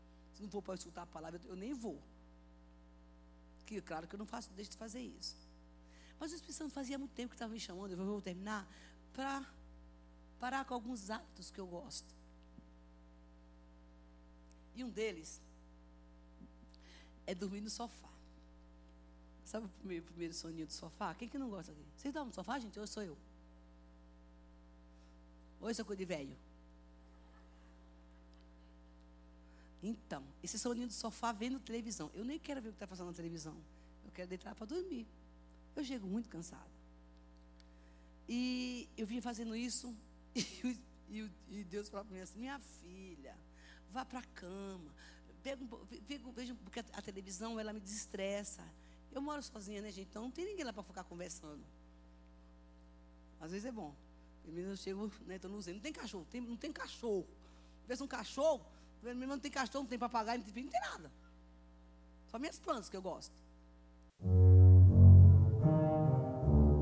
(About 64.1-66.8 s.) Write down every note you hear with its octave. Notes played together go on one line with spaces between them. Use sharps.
F#2
F#1
A2
D#3
C3
D2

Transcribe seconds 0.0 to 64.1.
Se não for para escutar a palavra, eu nem vou. Que claro que eu não faço, deixo de fazer isso. Mas o Espírito Santo fazia muito tempo que estava me chamando, eu vou terminar, para parar com alguns hábitos que eu gosto. E um deles é dormir no sofá. Sabe o primeiro, primeiro soninho do sofá? Quem que não gosta aqui? Vocês dormem no sofá, gente? Hoje sou eu. Hoje sou coisa de velho. Então, esse soninho do sofá vendo televisão. Eu nem quero ver o que está passando na televisão. Eu quero deitar para dormir. Eu chego muito cansada. E eu vim fazendo isso. E, e, e Deus falou para mim assim: Minha filha, vá para a cama. Vejo, vejo, porque a televisão ela me desestressa. Eu moro sozinha, né, gente? Então não tem ninguém lá para ficar conversando. Às vezes é bom. Primeiro eu chego, né, estou no Não tem cachorro, tem, não tem cachorro. Vê um cachorro, mesmo não tem cachorro, não tem papagaio, não tem, não tem nada. Só minhas plantas que eu gosto.